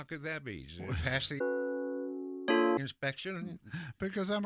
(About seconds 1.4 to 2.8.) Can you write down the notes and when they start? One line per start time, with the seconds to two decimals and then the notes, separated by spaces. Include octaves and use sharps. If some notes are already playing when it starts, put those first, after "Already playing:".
Already playing: C#4 F#4 A4 B4
2.48 A#3 D4 F4 A4 C#5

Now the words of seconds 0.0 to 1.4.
could that be? Pass the